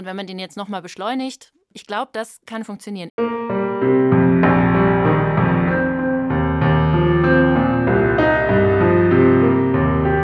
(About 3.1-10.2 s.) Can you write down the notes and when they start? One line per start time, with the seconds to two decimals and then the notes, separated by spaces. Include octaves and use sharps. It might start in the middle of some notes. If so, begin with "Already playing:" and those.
3.18 A#3
3.50 G3
3.81 C3
4.12 F2
4.43 A#1
4.75 G3
5.05 D#3
5.37 F2
5.67 C4
5.99 C4
6.30 D#2
6.61 D#2
6.93 F3
7.24 C4
7.55 A#2
7.87 C2
8.18 D#4
8.49 G2
8.80 F3
9.11 C3
9.42 A#3
9.74 D#2
10.05 G4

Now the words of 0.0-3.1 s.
wenn man den jetzt nochmal beschleunigt, ich glaube, das kann funktionieren.